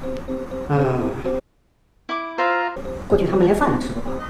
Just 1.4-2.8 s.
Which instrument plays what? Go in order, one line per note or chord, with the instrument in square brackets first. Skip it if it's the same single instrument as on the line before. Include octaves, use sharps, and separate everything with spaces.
[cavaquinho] E4 D6
[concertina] F4 A#5 [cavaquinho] C5 E5 F5